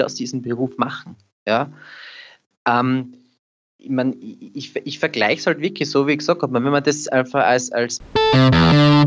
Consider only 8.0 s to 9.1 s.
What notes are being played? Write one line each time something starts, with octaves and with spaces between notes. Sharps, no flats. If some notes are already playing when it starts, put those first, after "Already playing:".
A4
C3
E2
D3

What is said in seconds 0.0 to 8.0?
aus diesem Beruf machen, ja. Ähm, ich, mein, ich, ich vergleiche es halt wirklich so, wie ich gesagt habe, wenn man das einfach als, als